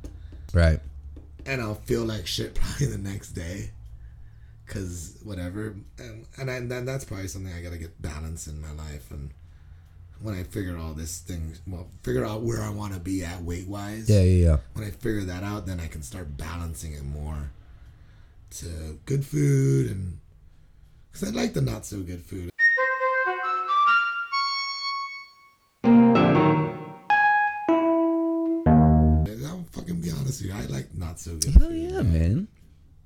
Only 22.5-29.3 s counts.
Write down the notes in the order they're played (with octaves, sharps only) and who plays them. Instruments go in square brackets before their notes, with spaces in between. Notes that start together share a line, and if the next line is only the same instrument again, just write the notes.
[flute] A#6
C5
C5
F#4
E6
D6
F6
[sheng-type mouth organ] C#6
[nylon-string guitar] C3 A#3 C4
F2 D3 F3 G4 E5
D#3 F#3
[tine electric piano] G#5
E4
D#2